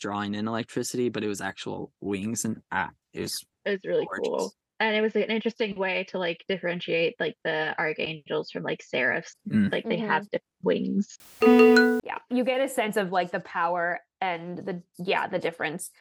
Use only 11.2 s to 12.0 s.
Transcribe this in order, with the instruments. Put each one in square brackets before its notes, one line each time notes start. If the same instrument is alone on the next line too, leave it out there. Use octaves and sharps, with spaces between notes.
[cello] B3 [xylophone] A4
[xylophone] A4
F#6